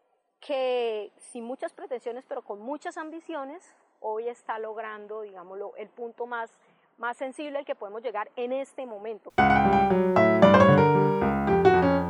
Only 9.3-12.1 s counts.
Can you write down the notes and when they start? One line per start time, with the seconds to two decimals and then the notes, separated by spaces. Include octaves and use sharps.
9.38 C#2 F#5
9.50 F#5
9.56 G5
9.65 G3
9.73 G5
9.90 F#3
10.16 A2 E5
10.42 G2 D5
10.54 C5
10.60 C#5
10.68 D3
10.78 A#4
10.95 G3
11.21 C#2
11.47 F2 G4
11.65 F#4
11.74 F2
11.82 C#4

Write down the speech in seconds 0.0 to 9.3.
que sin muchas pretensiones, pero con muchas ambiciones, hoy está logrando, digámoslo, el punto más más sensible al que podemos llegar en este momento.